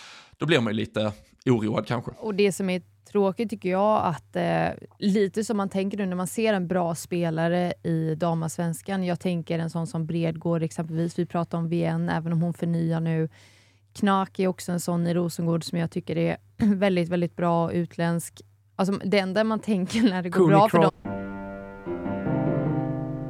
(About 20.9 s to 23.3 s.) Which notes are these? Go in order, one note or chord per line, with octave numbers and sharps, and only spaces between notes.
G2
F2
G2
C3 D#3
D3 F3
C3 D#3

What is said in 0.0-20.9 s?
då blir man ju lite oroad kanske. Och det som är tråkigt tycker jag, att eh, lite som man tänker nu när man ser en bra spelare i damallsvenskan. Jag tänker en sån som Bredgård exempelvis. Vi pratar om VN, även om hon förnyar nu. Knak är också en sån i Rosengård som jag tycker är väldigt, väldigt bra utländsk. Alltså, det enda man tänker när det går Cooney bra för Cross.